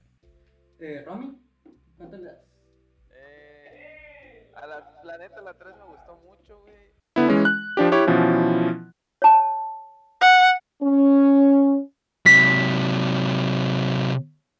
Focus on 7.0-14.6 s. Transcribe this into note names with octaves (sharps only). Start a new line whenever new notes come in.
D3 B3 E4
E3 G#3 C#4
F#6
F3 D4 G4
E4 G4 C#5
B2 E3 F3 C#4 E4
C#5 A5
F#5
C#4
C3 F#3 B6